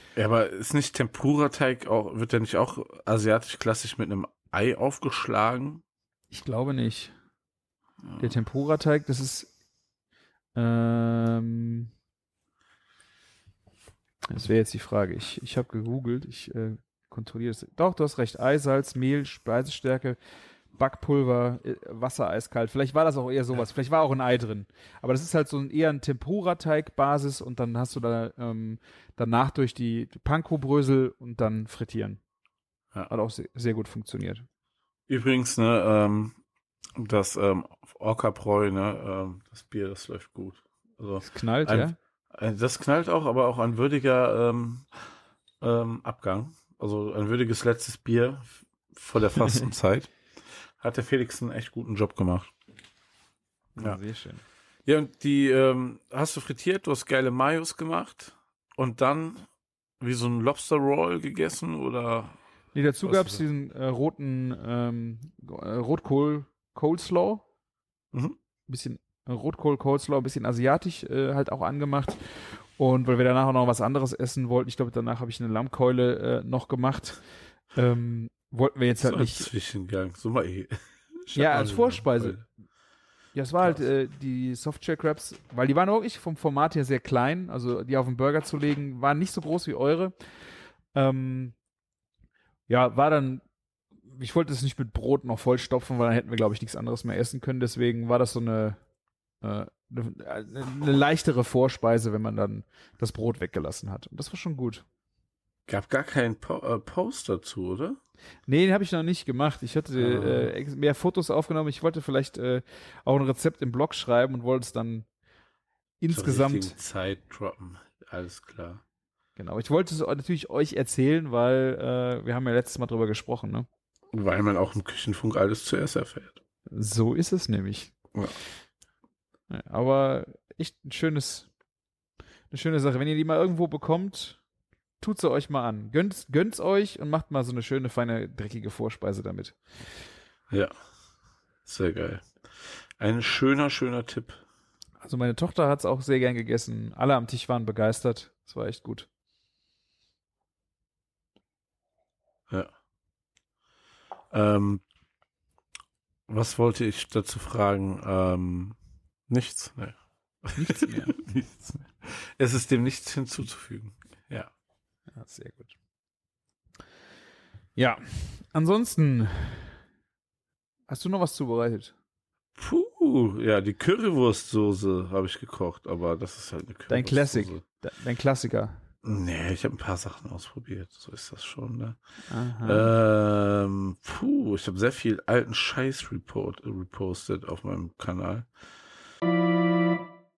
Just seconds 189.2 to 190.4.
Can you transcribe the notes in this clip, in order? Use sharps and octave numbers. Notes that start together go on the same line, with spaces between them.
F3 E4 D5 B5